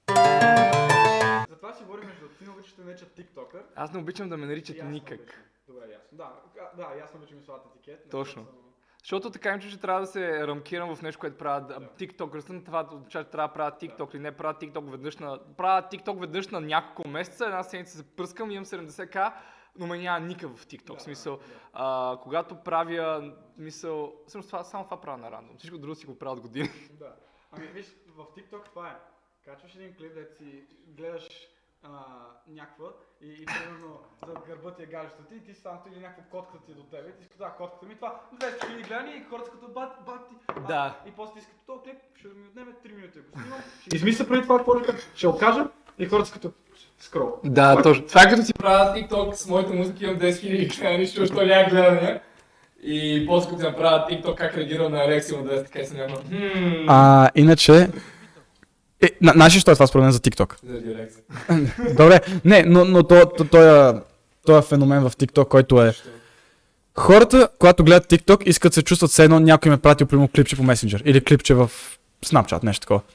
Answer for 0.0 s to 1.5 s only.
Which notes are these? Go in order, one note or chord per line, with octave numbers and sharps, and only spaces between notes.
G3
F5
D3
A#3
G3
D3
A2 A5
A3
A2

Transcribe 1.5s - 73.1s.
Затова си говорим между ти не обичаш да наричат тиктокър. Аз не обичам да ме наричат никак. Добре, ясно. Да, да, и аз не обичам и слагат етикет. не Точно. съм- Защото така им че трябва да се рамкирам в нещо, което правят Да. да. TikTok. това означава, че трябва да правя TikTok или не правя TikTok веднъж на... Правя TikTok веднъж на няколко месеца, една седмица се пръскам, имам 70к, но ме няма никак в TikTok. Да, смисъл, да. а, когато правя, мисъл, всъщност това, само това правя на рандом. Всичко друго си го правя от години. Да. Ами виж, в TikTok това е. Качваш един клип, да си гледаш а, някаква и, и примерно зад гърба ти е гаджето ти и ти сам или някаква котка ти е до тебе и ти искаш да, котката ми това 200 хиляди гледани и хората като бат, бат ти. а, Да. И после искат този клип, ще ми отнеме 3 минути, ако снимам. Измисля преди това какво да. Ще го кажа, И хората като скрол. Да, точно. Това е като си правя TikTok с моята музика, имам 10 000 гледани, защото що няма гледания. И после като си направя TikTok как реагира на Алексия от 200, така и. «Хм». А, иначе... Е, на, знаеш ли що е това според мен за TikTok? Добре, не, но, но то, то, то, то е феномен в TikTok, който е... Хората, когато гледат TikTok, искат се чувстват все едно някой им е пратил прямо клипче по Messenger или клипче в Snapchat, нещо такова.